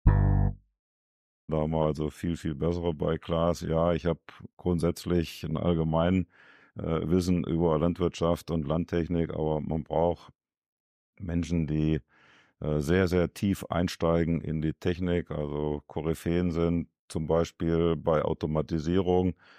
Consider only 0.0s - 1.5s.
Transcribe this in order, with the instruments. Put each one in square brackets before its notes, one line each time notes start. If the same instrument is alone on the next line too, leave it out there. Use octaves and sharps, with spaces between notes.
[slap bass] G1 G2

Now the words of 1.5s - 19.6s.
Da haben wir also viel, viel bessere bei Klaas. Ja, ich habe grundsätzlich ein allgemein äh, Wissen über Landwirtschaft und Landtechnik, aber man braucht Menschen, die äh, sehr, sehr tief einsteigen in die Technik, also Koryphäen sind, zum Beispiel bei Automatisierung.